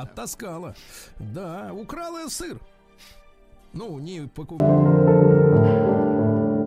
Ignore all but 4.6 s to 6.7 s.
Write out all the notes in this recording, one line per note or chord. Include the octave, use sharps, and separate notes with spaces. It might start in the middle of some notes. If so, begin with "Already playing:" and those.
Already playing: F2 D3 G3 D5 E5
C5
F2 A#4
A4
D3 G3
A#4
A2
G3 D4
A2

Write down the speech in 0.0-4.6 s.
Оттаскала. Да, украла сыр. Ну, не поку-